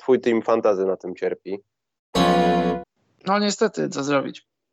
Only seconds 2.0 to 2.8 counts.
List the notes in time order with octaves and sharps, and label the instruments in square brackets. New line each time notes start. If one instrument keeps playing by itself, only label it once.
[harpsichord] B1 F2 C#4 [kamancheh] F4 B4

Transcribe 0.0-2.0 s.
Twój team fantazy na tym cierpi.